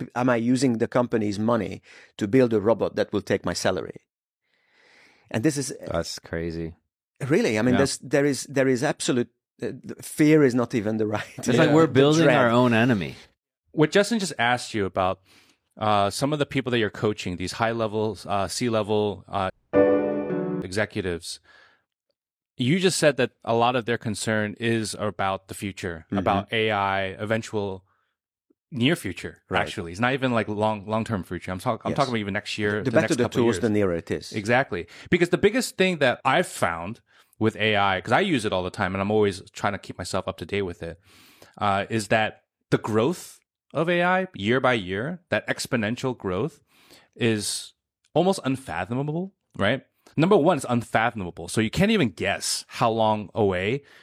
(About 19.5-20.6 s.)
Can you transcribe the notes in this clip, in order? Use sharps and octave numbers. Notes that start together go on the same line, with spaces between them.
D3 G#3 D4 F#4 B4 D5
E2 D3 F#3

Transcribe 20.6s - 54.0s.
executives, you just said that a lot of their concern is about the future, Mm-hmm. about AI, eventual near future. Right. Actually, it's not even like long long term future. I'm talking. I'm Yes. talking about even next year. The the better next the couple of tools, years. the nearer it is. Exactly. Because the biggest thing that I've found with AI, because I use it all the time and I'm always trying to keep myself up to date with it, uh, is that the growth of AI year by year, that exponential growth is almost unfathomable, right? Number one, it's unfathomable. So you can't even guess how long away